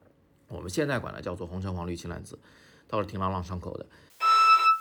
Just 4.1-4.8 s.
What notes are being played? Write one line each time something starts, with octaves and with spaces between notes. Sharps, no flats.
E6